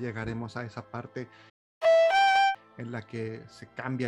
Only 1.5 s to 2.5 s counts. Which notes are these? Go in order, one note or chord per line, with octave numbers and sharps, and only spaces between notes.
E5
G5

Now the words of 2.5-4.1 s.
en la que se cambia